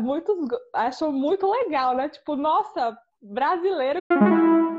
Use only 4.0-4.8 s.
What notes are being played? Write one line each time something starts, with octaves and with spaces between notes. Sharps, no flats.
F4
C#4
G#3
F#4
E4